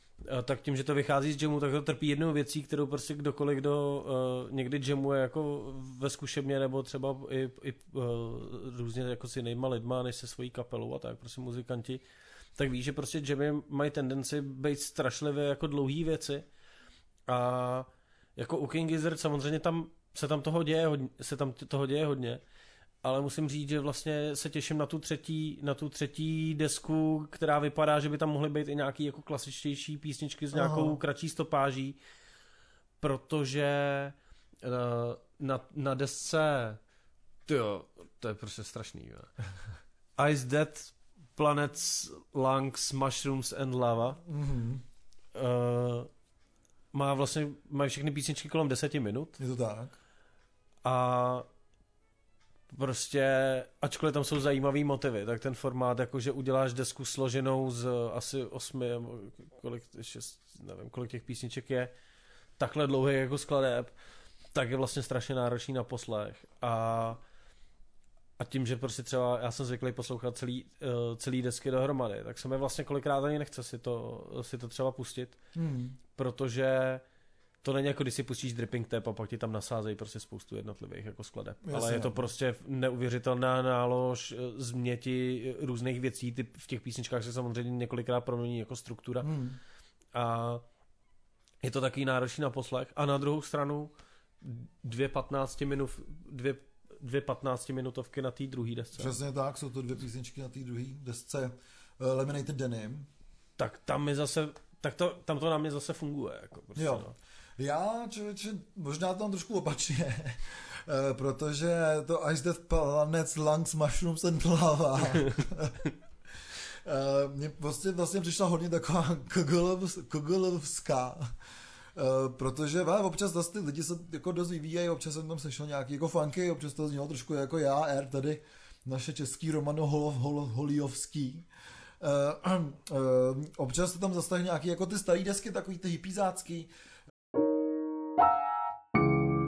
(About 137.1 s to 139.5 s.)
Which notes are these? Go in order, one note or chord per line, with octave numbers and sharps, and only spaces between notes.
D#4 A#4 C#5
F5 F#5 G#5 A#5 E6
C#2 E3 D6 C#7